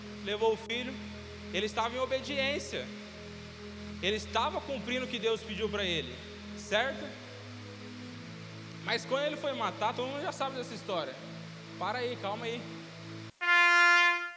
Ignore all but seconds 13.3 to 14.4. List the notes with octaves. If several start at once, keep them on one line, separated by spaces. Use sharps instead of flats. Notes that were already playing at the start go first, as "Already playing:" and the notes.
F4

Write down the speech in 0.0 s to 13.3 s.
levou o filho, ele estava em obediência, ele estava cumprindo o que Deus pediu para ele, certo? Mas quando ele foi matar, todo mundo já sabe dessa história. Para aí, calma aí.